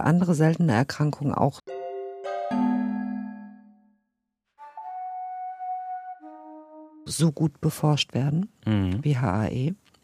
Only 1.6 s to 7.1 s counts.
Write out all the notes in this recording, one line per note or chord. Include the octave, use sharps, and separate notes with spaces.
G4 C5 F5
C#5 D5 F5 G5 D#6 G6
G#3 B3 F#5 A5 G#6
A5
F#5
D#4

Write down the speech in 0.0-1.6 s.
andere seltene Erkrankungen auch